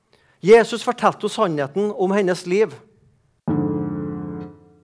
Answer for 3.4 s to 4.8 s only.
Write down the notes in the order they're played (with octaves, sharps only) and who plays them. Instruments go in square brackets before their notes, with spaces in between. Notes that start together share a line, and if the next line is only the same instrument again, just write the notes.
[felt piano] F2 G#2 D3